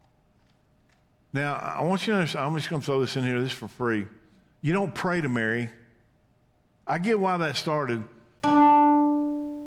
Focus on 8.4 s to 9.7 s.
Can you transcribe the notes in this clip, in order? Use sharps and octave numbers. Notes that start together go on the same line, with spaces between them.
D4